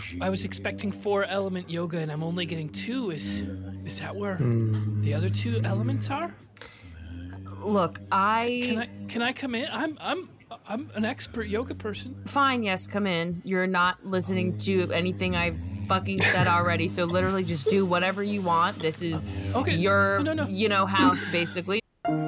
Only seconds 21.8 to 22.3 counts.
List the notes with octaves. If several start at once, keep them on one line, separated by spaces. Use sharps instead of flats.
D#3 F5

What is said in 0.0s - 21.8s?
I was expecting four element yoga, and I'm only getting two. Is is that where the other two elements are? Look, I Can I can I come in? I'm I'm I'm an expert yoga person. Fine, yes, come in. You're not listening to anything I've fucking said already, so literally just do whatever you want. This is Okay. your, No, no, no. you know, house, basically.